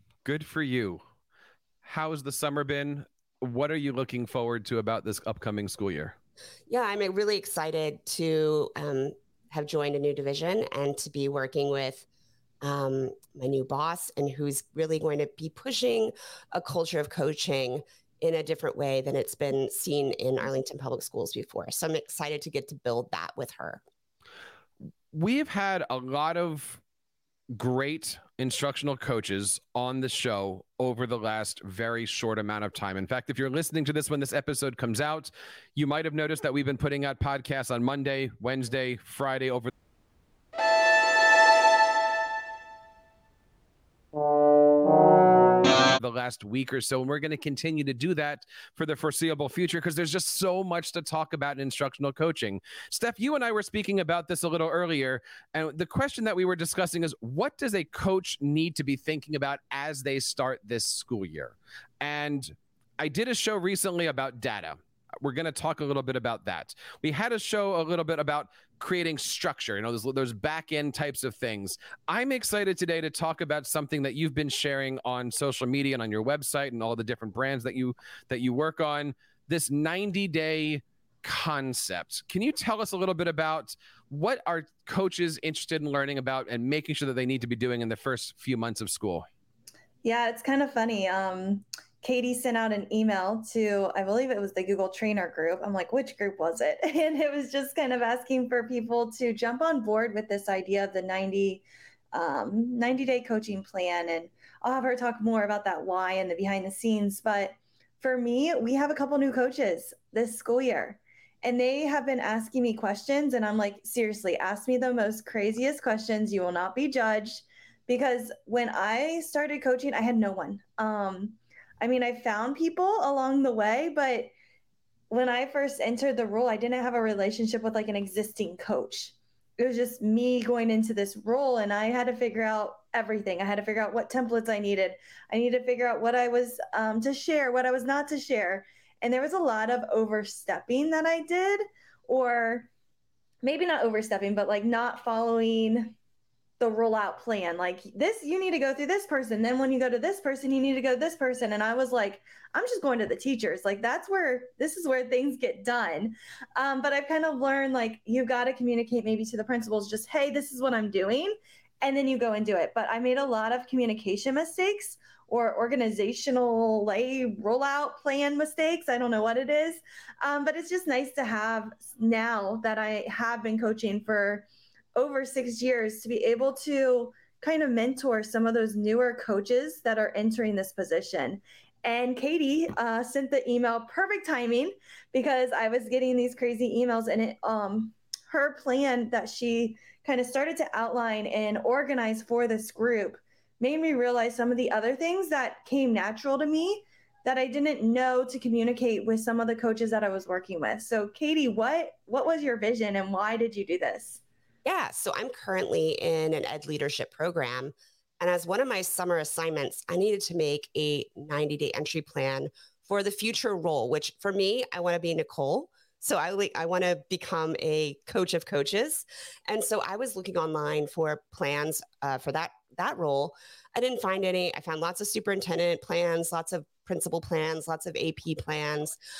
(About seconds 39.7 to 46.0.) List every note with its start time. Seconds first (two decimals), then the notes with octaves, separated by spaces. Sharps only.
40.57 E5 A5
44.15 D3
44.85 D#3 F#3
45.22 B2
45.64 C4 E5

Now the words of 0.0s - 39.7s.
Good for you. How has the summer been? What are you looking forward to about this upcoming school year? Yeah, I'm really excited to um, have joined a new division and to be working with um, my new boss and who's really going to be pushing a culture of coaching in a different way than it's been seen in Arlington Public Schools before. So I'm excited to get to build that with her. We've had a lot of great instructional coaches on the show over the last very short amount of time. In fact, if you're listening to this when this episode comes out, you might have noticed that we've been putting out podcasts on Monday, Wednesday, Friday over